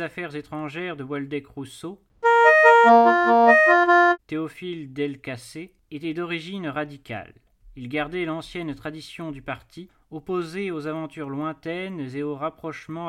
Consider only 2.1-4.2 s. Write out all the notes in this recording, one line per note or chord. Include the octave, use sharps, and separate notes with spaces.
A#4
D#5
A#4
A#3
F4
A#3
D#5
F4
F4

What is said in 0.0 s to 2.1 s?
Affaires étrangères de Waldeck-Rousseau,